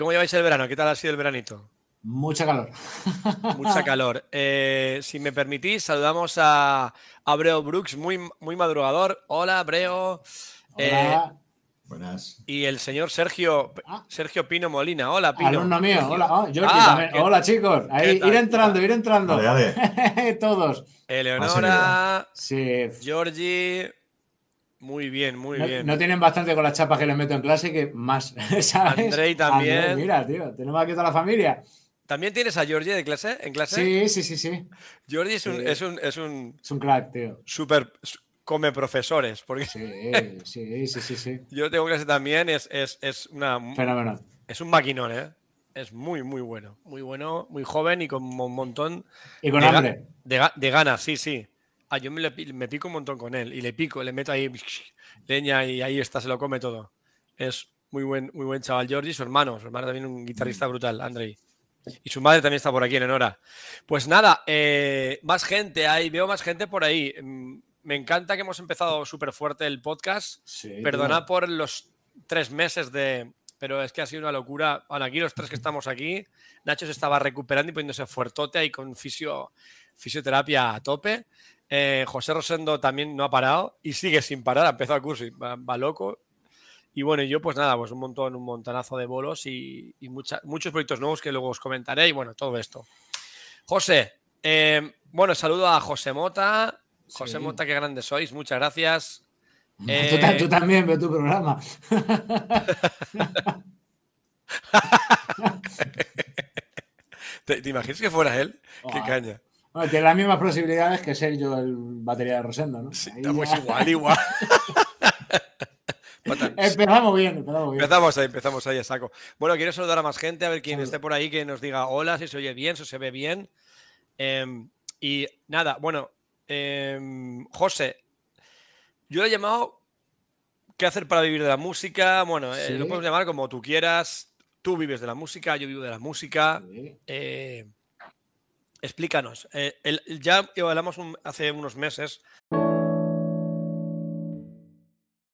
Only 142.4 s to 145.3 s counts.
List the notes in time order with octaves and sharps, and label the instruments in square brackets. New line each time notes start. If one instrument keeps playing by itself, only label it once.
[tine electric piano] E3 A3 D4 C#5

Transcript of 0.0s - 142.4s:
¿Cómo lleváis el verano? ¿Qué tal ha sido el veranito? Mucha calor. Mucha calor. Eh, si me permitís, saludamos a Abreo Brooks, muy, muy madrugador. Hola, Abreo. Eh, Buenas. Y el señor Sergio, ah. Sergio Pino Molina. Hola, Pino. Alumno mío. Hola, oh, Jordi ah, Hola, chicos. Ahí, ir entrando, ir entrando. Todos. Eleonora. Sí. Georgie. Muy bien, muy bien. No tienen bastante con las chapas que les meto en clase que más. Andrei también. mira, tío, tenemos aquí toda la familia. ¿También tienes a Georgie de clase, en clase? Sí, sí, sí, sí. Georgie es un, es un, es un, es un crack, tío. Súper come profesores. Porque sí, sí, sí, sí, sí. Yo tengo clase también, es, es, es una. Fenomenal. Es un maquinón, ¿eh? Es muy, muy bueno. Muy bueno, muy joven y con un montón. Y con hambre. de, ganas, sí, sí. Ah, yo me, me, pico un montón con él y le pico, le meto ahí leña y ahí está, se lo come todo. Es muy buen, muy buen chaval. Georgie, su hermano, su hermano también un guitarrista brutal, Andrei. Y su madre también está por aquí, en Enora. Pues nada, eh, más gente hay, veo más gente por ahí. Me encanta que hemos empezado súper fuerte el podcast. Perdona por los tres meses de. Pero es que ha sido una locura. Bueno, aquí los tres que estamos aquí, Nacho se estaba recuperando y poniéndose fuertote ahí con fisio, fisioterapia a tope. Eh, José Rosendo también no ha parado y sigue sin parar. Ha empezado el curso y va loco. Y bueno, yo pues nada, pues un montón, un montonazo de bolos y, muchos proyectos nuevos que luego os comentaré y bueno, todo esto. José, eh, bueno, saludo a José Mota. José Mota, qué grandes sois, muchas gracias. Eh, tú, también ve tu programa. ¿Te, imaginas que fuera él? Qué caña. Bueno, tiene las mismas posibilidades que ser yo el batería de Rosendo, ¿no? Sí, estamos igual, igual. empezamos bien, empezamos bien. Empezamos ahí, empezamos ahí a saco. Bueno, quiero saludar a más gente, a ver quién esté por ahí, que nos diga hola, si se oye bien, si se ve bien. Em, y nada, bueno, em, José, yo lo he llamado ¿Qué hacer para vivir de la música? Bueno, eh, lo puedes llamar como tú quieras. Tú vives de la música, yo vivo de la música. Eh, explícanos. Eh, ya hablamos hace unos meses